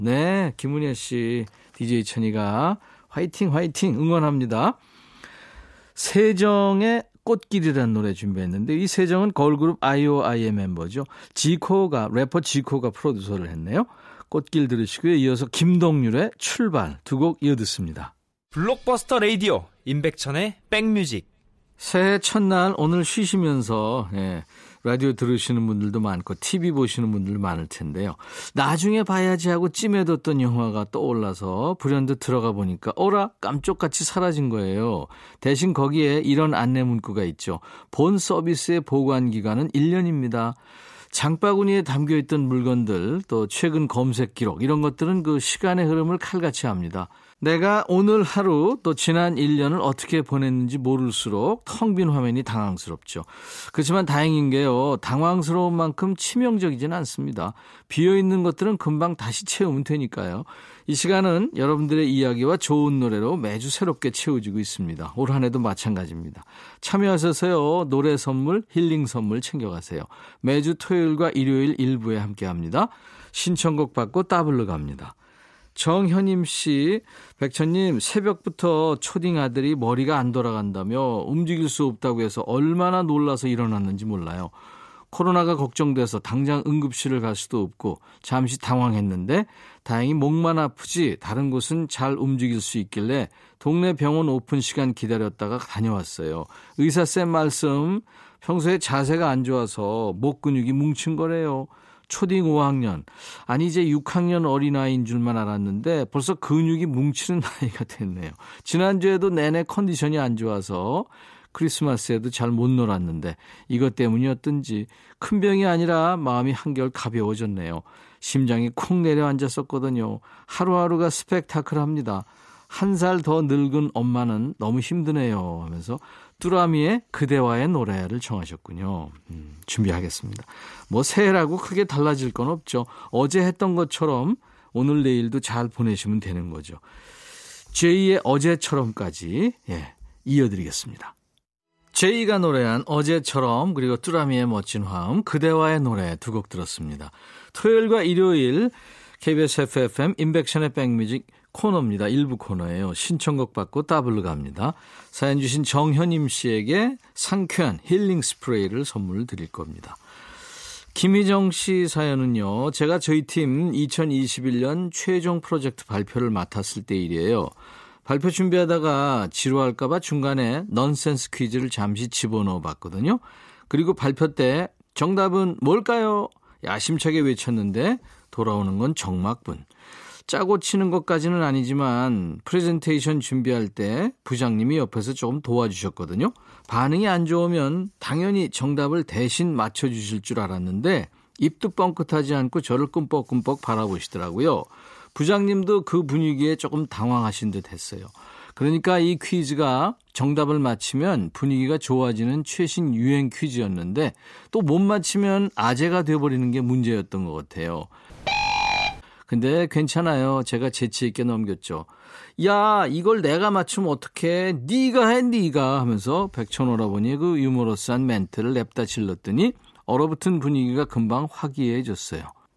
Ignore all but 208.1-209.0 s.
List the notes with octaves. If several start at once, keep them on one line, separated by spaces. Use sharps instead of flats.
G5 G#5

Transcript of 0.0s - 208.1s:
네, 김은혜 씨, DJ 천이가 화이팅 화이팅 응원합니다. 세정의 꽃길이라는 노래 준비했는데 이 세정은 걸그룹 아이오아이의 멤버죠. 지코가 래퍼 지코가 프로듀서를 했네요. 꽃길 들으시고요. 이어서 김동률의 출발 두 곡 이어 듣습니다. 블록버스터 레이디오 임백천의 백뮤직 새해 첫날 오늘 쉬시면서 예, 라디오 들으시는 분들도 많고 TV 보시는 분들 많을 텐데요. 나중에 봐야지 하고 찜해뒀던 영화가 떠올라서 불현듯 들어가 보니까 어라 깜쪽같이 사라진 거예요. 대신 거기에 이런 안내 문구가 있죠. 본 서비스의 보관 기간은 1년입니다. 장바구니에 담겨 있던 물건들, 또 최근 검색 기록, 이런 것들은 그 시간의 흐름을 칼같이 합니다. 내가 오늘 하루 또 지난 1년을 어떻게 보냈는지 모를수록 텅 빈 화면이 당황스럽죠. 그렇지만 다행인 게요. 당황스러운 만큼 치명적이진 않습니다. 비어있는 것들은 금방 다시 채우면 되니까요. 이 시간은 여러분들의 이야기와 좋은 노래로 매주 새롭게 채워지고 있습니다. 올 한 해도 마찬가지입니다. 참여하셔서요. 노래 선물, 힐링 선물 챙겨가세요. 매주 토요일과 일요일 일부에 함께합니다. 신청곡 받고 따블로 갑니다. 정현임 씨, 백천님, 새벽부터 초딩 아들이 머리가 안 돌아간다며 움직일 수 없다고 해서 얼마나 놀라서 일어났는지 몰라요. 코로나가 걱정돼서 당장 응급실을 갈 수도 없고 잠시 당황했는데 다행히 목만 아프지 다른 곳은 잘 움직일 수 있길래 동네 병원 오픈 시간 기다렸다가 다녀왔어요. 의사쌤 말씀 평소에 자세가 안 좋아서 목 근육이 뭉친 거래요. 초딩 5학년. 아니, 이제 6학년 어린아이인 줄만 알았는데 벌써 근육이 뭉치는 나이가 됐네요. 지난주에도 내내 컨디션이 안 좋아서 크리스마스에도 잘 못 놀았는데 이것 때문이었든지 큰 병이 아니라 마음이 한결 가벼워졌네요. 심장이 콩 내려앉았었거든요. 하루하루가 스펙타클합니다. 한 살 더 늙은 엄마는 너무 힘드네요 하면서 뚜라미의 그대와의 노래를 청하셨군요. 음, 준비하겠습니다. 뭐 새해라고 크게 달라질 건 없죠. 어제 했던 것처럼 오늘 내일도 잘 보내시면 되는 거죠. 제이의 어제처럼까지 예, 이어드리겠습니다. 제이가 노래한 어제처럼 그리고 뚜라미의 멋진 화음 그대와의 노래 두 곡 들었습니다. 토요일과 일요일 KBS FFM 인백션의 백뮤직 코너입니다. 일부 코너예요. 신청곡 받고 따블로 갑니다. 사연 주신 정현임 씨에게 상쾌한 힐링 스프레이를 선물 드릴 겁니다. 김희정 씨 사연은요. 제가 저희 팀 2021년 최종 프로젝트 발표를 맡았을 때 일이에요. 발표 준비하다가 지루할까봐 중간에 넌센스 퀴즈를 잠시 집어넣어 봤거든요. 그리고 발표 때 정답은 뭘까요? 야심차게 외쳤는데 돌아오는 건 정막분. 짜고 치는 것까지는 아니지만 프레젠테이션 준비할 때 부장님이 옆에서 조금 도와주셨거든요. 반응이 안 좋으면 당연히 정답을 대신 맞춰주실 줄 알았는데 입도 뻥끗하지 않고 저를 끔뻑끔뻑 바라보시더라고요. 부장님도 그 분위기에 조금 당황하신 듯 했어요. 그러니까 이 퀴즈가 정답을 맞히면 분위기가 좋아지는 최신 유행 퀴즈였는데 또 못 맞히면 아재가 돼버리는 게 문제였던 것 같아요.